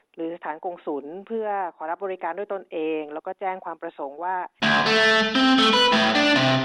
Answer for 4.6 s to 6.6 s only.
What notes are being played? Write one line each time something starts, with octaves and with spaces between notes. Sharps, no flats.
D2
A3
C4
A3
B4
A2
D4
C3